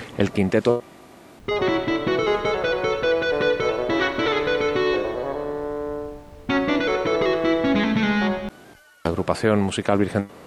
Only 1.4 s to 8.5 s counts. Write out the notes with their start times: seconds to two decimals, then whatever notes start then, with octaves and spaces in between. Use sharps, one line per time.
1.49 G#3 G#4
1.59 F#3 F#4
1.68 E4
1.88 D3 E4
2.07 E3 F#4
2.19 A4
2.26 G#3 G#4
2.45 G#3 A4
2.54 F#3
2.64 E3 B4
2.72 F#3
2.84 A4
3.03 E3 B4
3.22 B4
3.32 D3
3.42 B4
3.60 B2 A4
3.70 A2
3.78 B2
3.90 C#3 E4
4.00 F#4
4.18 D3 E4
4.26 A4
4.32 G#4
4.47 B4
4.61 A4
4.76 F#4
4.94 G#2
5.04 A2
5.15 B2
5.24 C#3
5.34 D3
6.49 F#3 C#4
6.68 E3 D4
6.80 B4
6.87 F#3 A4
7.07 E3 A4
7.22 G#4
7.26 F#4
7.45 E4
7.64 C#4
7.75 G#3
7.83 A3
7.97 A3
8.03 G#3
8.21 F#3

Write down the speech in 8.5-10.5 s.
la agrupación musical Virgen